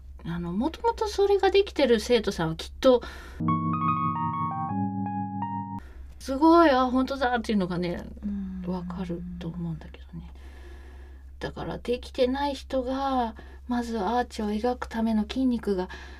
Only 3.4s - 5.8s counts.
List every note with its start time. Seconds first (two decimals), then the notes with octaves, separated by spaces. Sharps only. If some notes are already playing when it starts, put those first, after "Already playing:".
Already playing: G2 E3 A#3 D#4
3.48 C#6
3.73 D#6
3.81 C#6
3.88 D#6
3.97 C#6
4.15 A#5
4.33 C#6
4.51 G5
4.69 G#2 G3 C#4 G#5
5.06 G#5
5.42 A#5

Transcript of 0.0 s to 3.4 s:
あのもともとそれができてる生徒さんはきっと